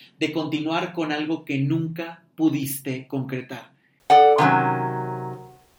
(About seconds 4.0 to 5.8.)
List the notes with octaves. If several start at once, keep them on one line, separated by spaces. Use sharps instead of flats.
A4 D5 F#5
C3 D#3 F#3 C#4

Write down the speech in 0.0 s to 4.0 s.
de continuar con algo que nunca pudiste concretar